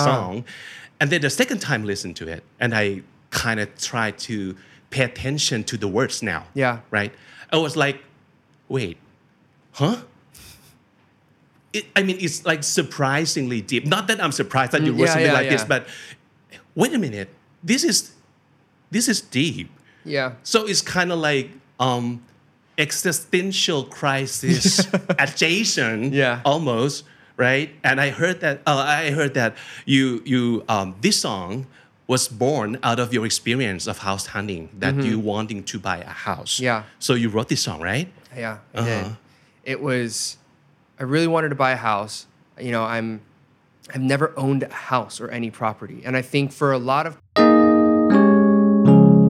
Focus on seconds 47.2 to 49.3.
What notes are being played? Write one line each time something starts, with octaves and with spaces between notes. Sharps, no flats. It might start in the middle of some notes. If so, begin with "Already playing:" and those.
A#3 D#4 G#4 D#5
G#3 C#4 G4 C#5
C#3 F3 G#3 C#4 G#4